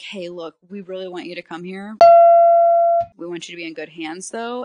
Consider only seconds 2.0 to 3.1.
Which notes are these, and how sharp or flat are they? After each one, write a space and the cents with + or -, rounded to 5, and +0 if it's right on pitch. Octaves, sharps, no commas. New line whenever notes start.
F5 -45